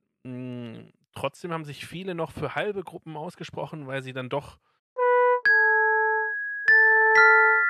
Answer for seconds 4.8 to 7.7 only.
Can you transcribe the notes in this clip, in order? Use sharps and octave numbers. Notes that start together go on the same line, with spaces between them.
B4
A4 G#6
A4 A6
F6 B6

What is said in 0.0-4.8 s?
mh, trotzdem haben sich viele noch für halbe Gruppen ausgesprochen, weil sie dann doch